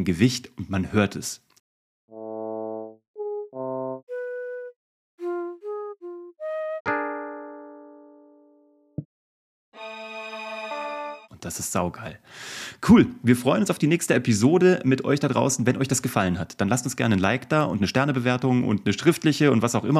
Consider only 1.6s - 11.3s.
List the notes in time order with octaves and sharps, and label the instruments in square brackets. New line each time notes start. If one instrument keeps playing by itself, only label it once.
[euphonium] A2
G#4
C3
[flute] B4
[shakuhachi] F4
G#4
F4
D#5
[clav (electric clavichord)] D4 G#4 A#4
[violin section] A3 D#6
[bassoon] D4